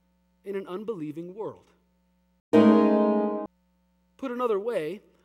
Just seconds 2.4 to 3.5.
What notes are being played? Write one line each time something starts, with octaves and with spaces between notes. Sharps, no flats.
G#3 A3 C#4 D#4 A#4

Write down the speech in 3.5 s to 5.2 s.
Put another way,